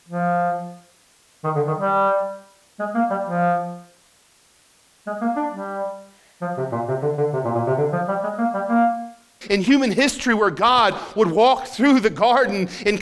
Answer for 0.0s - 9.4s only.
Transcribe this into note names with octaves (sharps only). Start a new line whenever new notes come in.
F3
D#3
D3
D#3
G3
G#3
A#3
G3
F3
G#3
A#3
D4
G3
F3
C3
A#2
C3
D3
D3
C3
A#2
A#2
C3
D3
F3
G3
G#3
A#3
G3
A#3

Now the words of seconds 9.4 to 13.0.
in human history where God would walk through the garden and